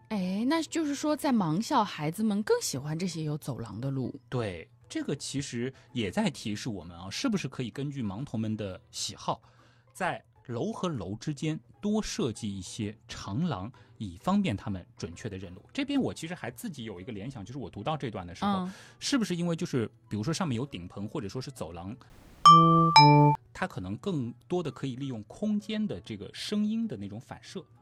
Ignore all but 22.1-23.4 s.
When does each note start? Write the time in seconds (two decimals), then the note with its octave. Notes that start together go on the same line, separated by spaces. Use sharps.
22.46 E3 D6
22.96 D3 A5